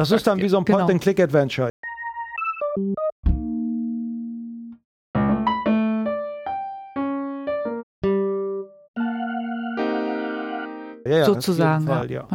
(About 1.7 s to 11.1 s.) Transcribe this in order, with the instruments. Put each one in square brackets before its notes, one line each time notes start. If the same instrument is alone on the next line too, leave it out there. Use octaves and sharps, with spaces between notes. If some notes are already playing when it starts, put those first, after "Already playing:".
[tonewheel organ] A#5
E6
D5
G3
D#5
[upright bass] A#3 D#4
[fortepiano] C#2
A3
B5
A3
D5
G5
C#4
D5
A#3
[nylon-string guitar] G3
[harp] A#3 A5 [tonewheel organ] F5 F#5
[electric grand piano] C4 D#4 G4 [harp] A#4